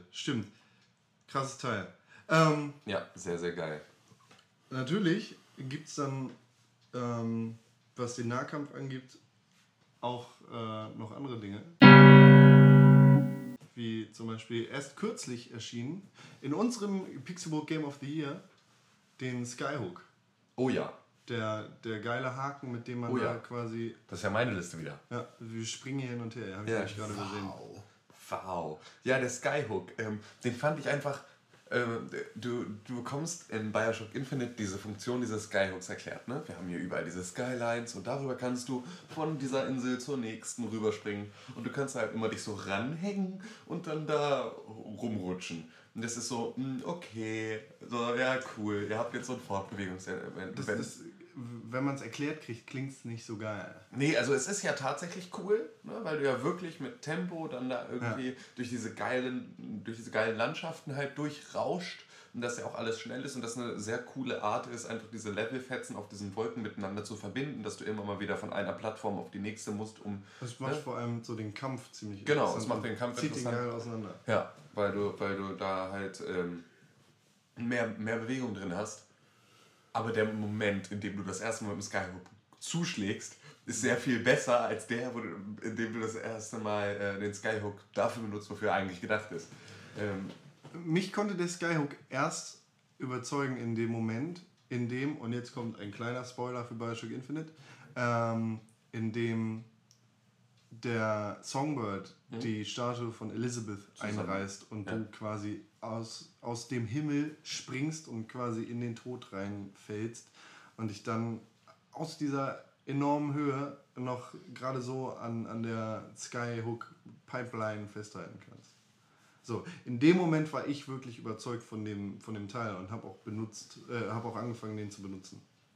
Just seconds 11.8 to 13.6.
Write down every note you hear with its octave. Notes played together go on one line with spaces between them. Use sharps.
C#3 G3 B3 C#4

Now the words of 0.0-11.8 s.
Stimmt. Krasses Teil. Ähm, Ja, sehr, sehr geil. natürlich gibt es dann, ähm, was den Nahkampf angibt, auch äh, noch andere Dinge,